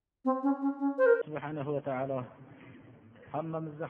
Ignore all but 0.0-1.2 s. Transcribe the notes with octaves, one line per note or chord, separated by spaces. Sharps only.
C4
C#4
C#4
C#4
C5
A#4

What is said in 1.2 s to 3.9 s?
subhanahu va taolo hammamizni